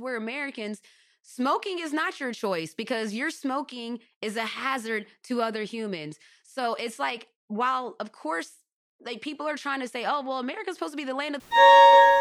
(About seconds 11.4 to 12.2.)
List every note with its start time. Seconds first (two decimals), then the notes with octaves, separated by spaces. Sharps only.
11.52 C#5 A#5